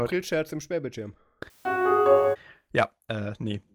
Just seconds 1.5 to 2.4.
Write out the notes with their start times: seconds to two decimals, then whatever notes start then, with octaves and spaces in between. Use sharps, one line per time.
1.65 F#4
1.85 G#4
2.06 C#5